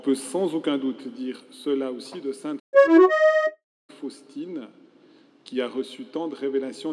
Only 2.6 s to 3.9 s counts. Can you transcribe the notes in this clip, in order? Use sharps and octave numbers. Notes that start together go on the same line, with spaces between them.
C#5
E4
F#4
D#5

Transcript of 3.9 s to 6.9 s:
Faustine, qui a reçu tant de révélations